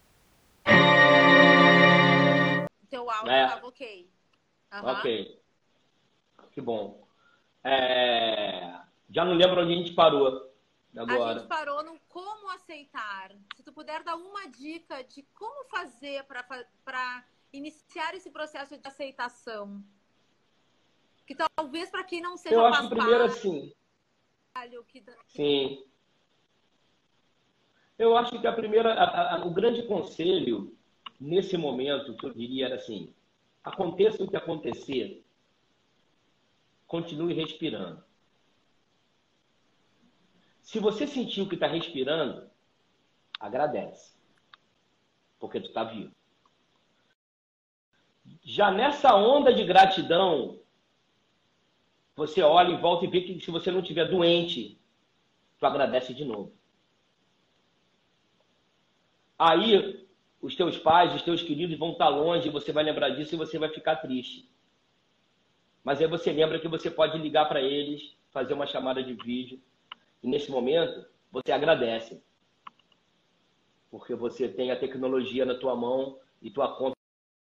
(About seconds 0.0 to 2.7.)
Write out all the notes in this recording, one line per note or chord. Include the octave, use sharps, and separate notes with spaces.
C#3 F3 D4 D5 A#6